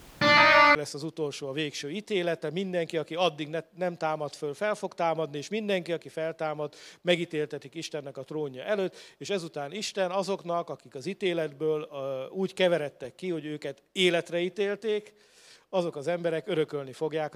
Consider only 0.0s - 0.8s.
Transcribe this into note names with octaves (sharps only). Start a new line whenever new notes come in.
D4
D#4
D4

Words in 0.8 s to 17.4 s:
lesz az utolsó, a végső ítélete, mindenki, aki addig ne, nem támad föl, fel fog támadni, és mindenki, aki feltámad, megítéltetik Istennek a trónja előtt, és ezután Isten azoknak, akik az ítéletből úgy keveredtek ki, hogy őket életre ítélték, azok az emberek örökölni fogják